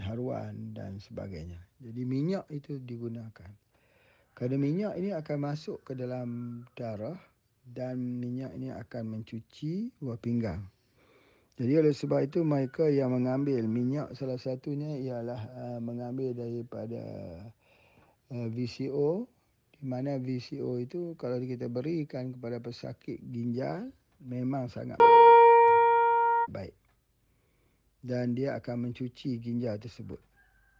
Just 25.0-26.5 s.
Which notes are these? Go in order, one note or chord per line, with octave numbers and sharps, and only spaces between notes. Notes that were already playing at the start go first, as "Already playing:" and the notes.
Already playing: A#4